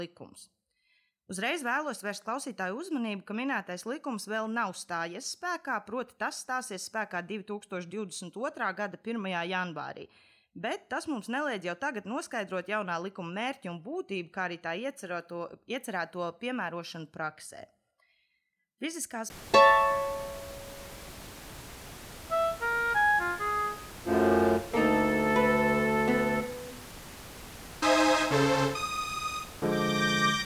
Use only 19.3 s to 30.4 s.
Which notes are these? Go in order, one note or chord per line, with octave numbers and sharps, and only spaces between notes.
C#5 E5 A5
E5
A#4
G#5
F4
G#4
F#2 A2 F3
D2 A#3 D#4 A4
B4
B3
D#4 C5 E5 G#5 D#6
C#3 A4 C5
D#6
D3 F3 G#3 D6 G6 A#6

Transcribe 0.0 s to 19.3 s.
likums. Uzreiz vēlos vērst klausītāju uzmanību, ka minētais likums vēl nav stājies spēkā, proti, tas stāsies spēkā 2022. gada 1. janvārī. Bet tas mums neliedz jau tagad noskaidrot jaunā likuma mērķi un būtību, kā arī tā iecerēto, piemērošanu praksē. Fiziskās